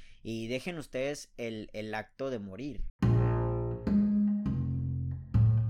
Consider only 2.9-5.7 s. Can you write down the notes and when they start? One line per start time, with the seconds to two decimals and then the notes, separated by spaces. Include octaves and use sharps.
3.02 A#1
3.87 G#3
4.46 F1
5.34 A2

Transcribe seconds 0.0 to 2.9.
y dejen ustedes el, el acto de morir.